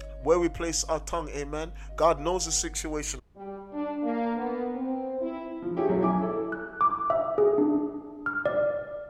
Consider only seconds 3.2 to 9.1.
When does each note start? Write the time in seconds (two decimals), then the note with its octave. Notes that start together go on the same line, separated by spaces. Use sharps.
3.36 G3
3.73 D4
4.03 A#3
4.37 B3
4.74 C4
5.20 E4
5.62 F3
5.76 E4 G4 G#4 C#5
5.89 B1 F#3
6.01 E4 G#5 D6
6.21 E4 A4
6.52 F#6
6.81 D6
7.10 E5
7.38 G#4
7.58 D4
8.26 F6
8.46 D5